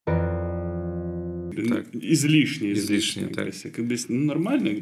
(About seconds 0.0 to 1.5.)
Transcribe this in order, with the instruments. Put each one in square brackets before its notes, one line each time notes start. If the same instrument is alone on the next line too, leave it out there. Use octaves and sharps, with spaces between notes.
[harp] F2 E3 B4 D5 A#5 C#7